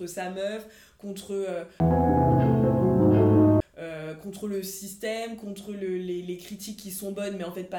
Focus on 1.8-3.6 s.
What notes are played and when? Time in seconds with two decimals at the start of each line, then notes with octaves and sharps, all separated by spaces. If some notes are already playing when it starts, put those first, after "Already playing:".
Already playing: E2 E3 F#5
1.90 C4 G#5
2.09 C3
2.27 A2
2.45 A3
2.63 C4
2.81 F#3
2.99 G#2
3.17 A3
3.35 D#4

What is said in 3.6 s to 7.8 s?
euh, contre le système contre les, les, critiques qui sont bonnes mais en fait pas